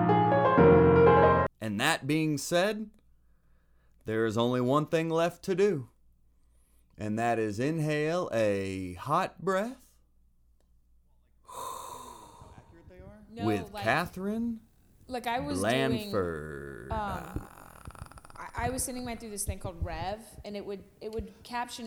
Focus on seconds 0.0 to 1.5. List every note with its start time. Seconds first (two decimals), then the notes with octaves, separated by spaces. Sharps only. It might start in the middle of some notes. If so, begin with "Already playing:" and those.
Already playing: A#1 G#2 F3
0.09 G#4
0.32 C#5
0.45 C5
0.57 F1 D#2 D#3 F#3 A#3 A#4
0.96 A#4
1.06 G#4 C5
1.17 C#5
1.22 C5 D#5